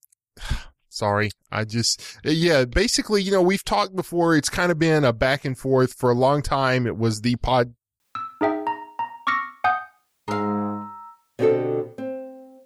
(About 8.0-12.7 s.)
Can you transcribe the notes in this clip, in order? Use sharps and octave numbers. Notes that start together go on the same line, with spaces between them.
E6
D#4 G#4 E5 G5
A#5
A#5
C#6 D6 E6 F6 A#6 C#7
F#5 G#5 D#6 G6
G#2 G#3 F5 A#5 E6
B2 D3 C4 C#4 G4 A4
C4